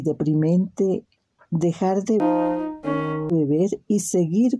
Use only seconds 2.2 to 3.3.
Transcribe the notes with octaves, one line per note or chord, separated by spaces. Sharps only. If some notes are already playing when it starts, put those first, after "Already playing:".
Already playing: F3 D#4
D#3 C#4